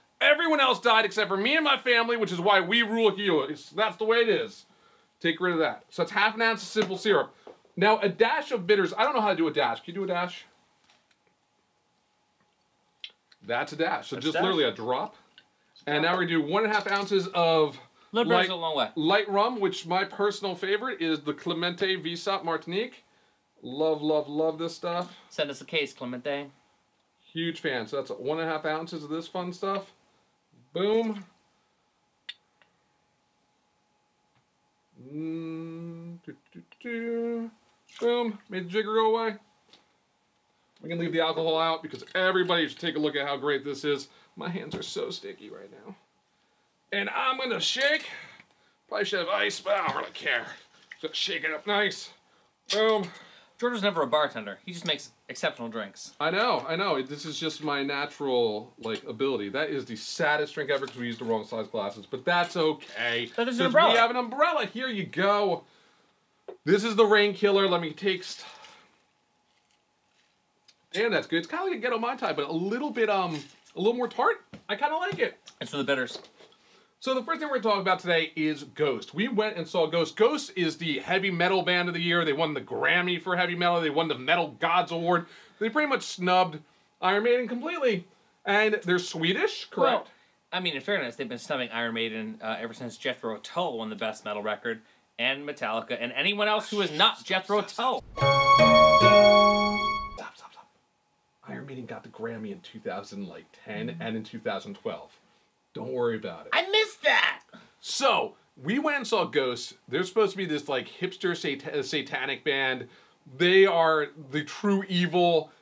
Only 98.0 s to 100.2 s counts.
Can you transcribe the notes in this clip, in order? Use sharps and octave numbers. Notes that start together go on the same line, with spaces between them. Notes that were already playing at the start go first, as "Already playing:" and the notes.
C#3 C#6
D#2 D#5
G#3 F#4 D#5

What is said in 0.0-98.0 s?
Everyone else died except for me and my family, which is why we rule here. That's the way it is. Take rid of that. So it's half an ounce of simple syrup. Now, a dash of bitters. I don't know how to do a dash. Can you do a dash? That's a dash. So That's just dash. literally a drop. And now we're going to do one and a half ounces of light, a long way. light rum, which my personal favorite is the Clemente Visat Martinique. Love, love, love this stuff. Send us a case, Clemente. Huge fan. So that's one and a half ounces of this fun stuff. Boom. Mm. Boom. Made the jigger go away. We can leave the alcohol out because everybody should take a look at how great this is. My hands are so sticky right now. And I'm gonna shake. Probably should have ice, but I don't really care. Just shake it up nice. Boom. George was never a bartender. He just makes exceptional drinks. I know, I know. This is just my natural like ability. That is the saddest drink ever because we used the wrong size glasses, but that's okay. But there's an umbrella. We have an umbrella. Here you go. This is the rain killer. Let me taste. Damn, that's good. It's kind of like a ghetto mai tai, but a little bit um, a little more tart. I kind of like it. It's for the bitters. So the first thing we're going to talk about today is Ghost. We went and saw Ghost. Ghost is the heavy metal band of the year. They won the Grammy for heavy metal. They won the Metal Gods Award. They pretty much snubbed Iron Maiden completely. And they're Swedish, Well, correct? I mean, in fairness, they've been snubbing Iron Maiden uh, ever since Jethro Tull won the best metal record, and Metallica, and anyone else who is not Jethro Stop, stop, Tull.